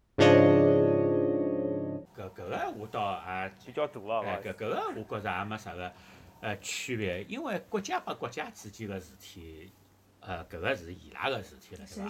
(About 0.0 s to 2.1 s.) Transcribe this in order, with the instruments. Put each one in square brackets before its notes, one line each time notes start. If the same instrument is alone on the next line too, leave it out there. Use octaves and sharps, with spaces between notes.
[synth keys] G#2 C#3 F3 D4 C#5 D#5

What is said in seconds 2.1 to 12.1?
搿搿个我倒也比较大了，哎，搿搿个我觉着也没啥个呃区别，因为国家帮国家之间个事体，呃，搿个是伊拉个事体了，对神？